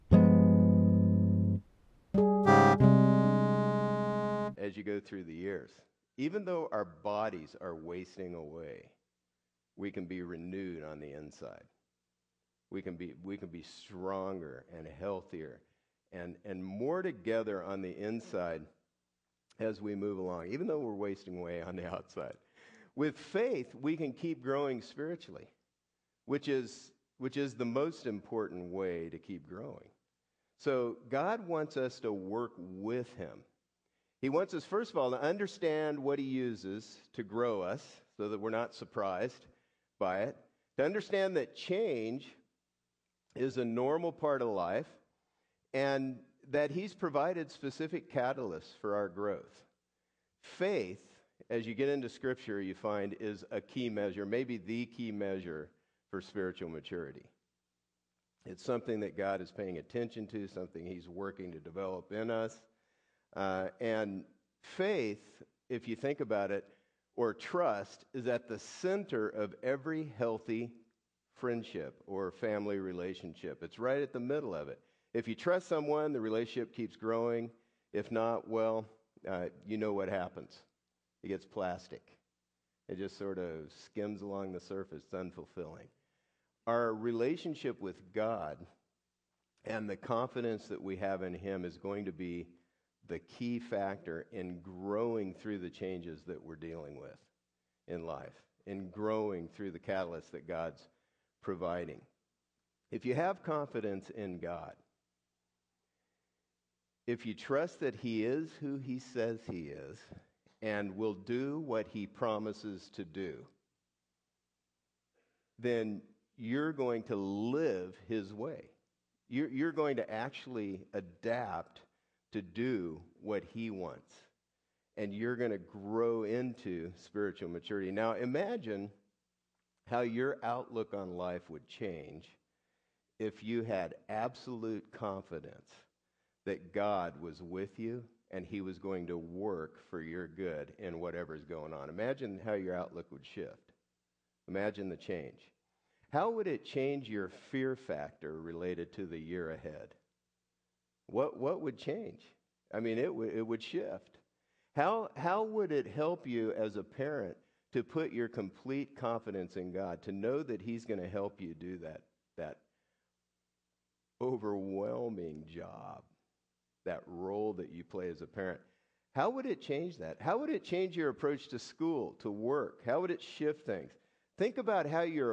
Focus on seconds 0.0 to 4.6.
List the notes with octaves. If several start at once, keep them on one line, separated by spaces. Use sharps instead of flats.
G2 F3 G#3 B3
G3 G#4
G#2 C#3 G4
C3 G3 G#3
D4